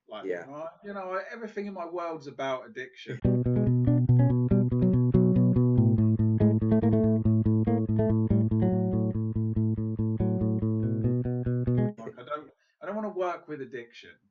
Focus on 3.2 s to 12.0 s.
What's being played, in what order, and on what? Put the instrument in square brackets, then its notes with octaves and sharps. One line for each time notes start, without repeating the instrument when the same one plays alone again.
[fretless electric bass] B2 G3
B2
G#3
B2
B2 D4
B2
C#4
B2
B2 G3
B2
F#3
B2
B2 F#3
B2
B2
A2
A2
A2
A2 G#3
A2
A3
A2 A#3
A3
A2
A2
A2
A2 A#3
A2
A3
A2
A2 G3
A2
F#3
A2
A2
A2
A2
A2
A2
A2
A2 F#3
A2
A2
B2
B2
B2
B2
B2
G#3